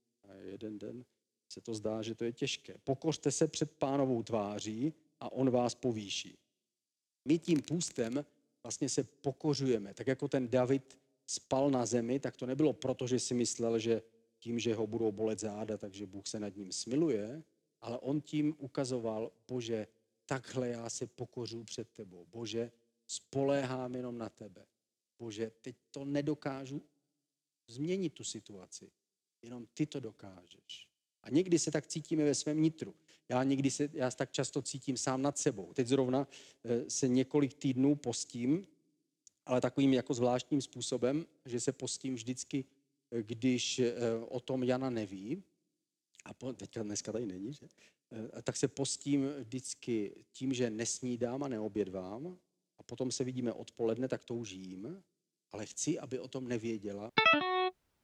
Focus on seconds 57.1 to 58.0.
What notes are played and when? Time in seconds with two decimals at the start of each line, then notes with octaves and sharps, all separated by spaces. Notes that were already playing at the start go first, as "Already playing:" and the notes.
57.18 A4
57.26 E5
57.33 D4
57.41 F#4